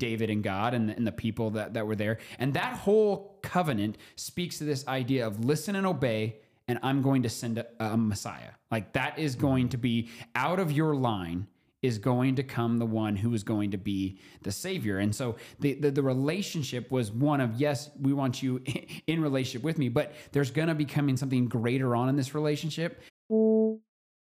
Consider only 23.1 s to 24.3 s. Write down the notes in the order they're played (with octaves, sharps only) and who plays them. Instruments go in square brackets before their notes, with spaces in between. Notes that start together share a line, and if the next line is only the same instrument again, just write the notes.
[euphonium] A3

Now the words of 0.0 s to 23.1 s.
David and God and the, and the people that, that were there. And that whole covenant speaks to this idea of listen and obey, and I'm going to send a, a Messiah. Like that is going mm-hmm. to be out of your line is going to come the one who is going to be the savior. And so the, the, the, relationship was one of, yes, we want you in relationship with me, but there's going to be coming something greater on in this relationship